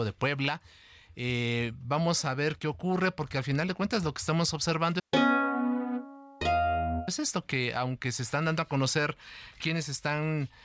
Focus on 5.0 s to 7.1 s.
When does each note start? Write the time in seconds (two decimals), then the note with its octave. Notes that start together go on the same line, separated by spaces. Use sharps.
5.13 B3 C#4 D#5
6.41 E2 D#5 F5